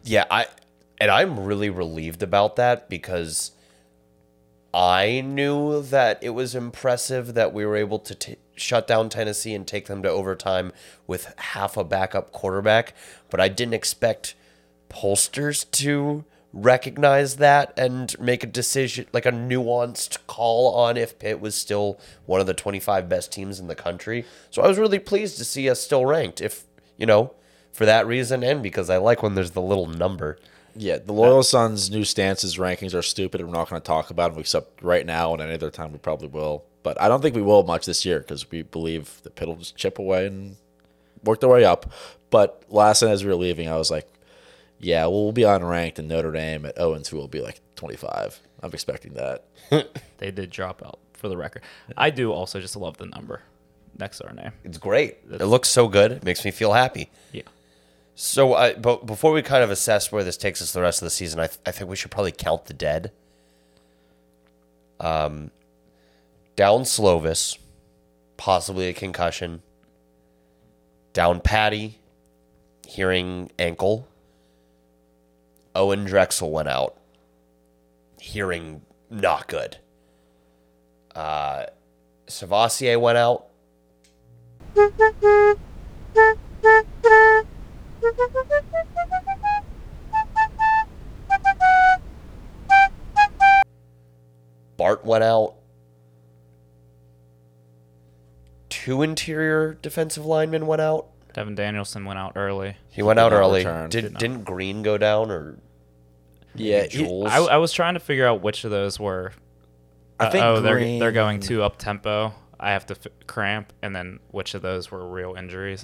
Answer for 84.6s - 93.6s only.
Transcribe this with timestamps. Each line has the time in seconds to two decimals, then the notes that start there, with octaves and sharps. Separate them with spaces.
84.76 G#4
84.99 A4
85.22 G#4
86.16 A4
86.64 A4
87.04 A#4
87.09 A4
88.02 A#4
88.18 B4
88.35 C5
88.50 D5
88.73 E5
88.96 F5
89.11 F#5
89.27 G5
89.43 G#5
90.13 A5
90.36 A5
90.59 A5
91.30 G5
91.45 G5
91.61 F#5
92.70 G5
93.17 G#5
93.40 G5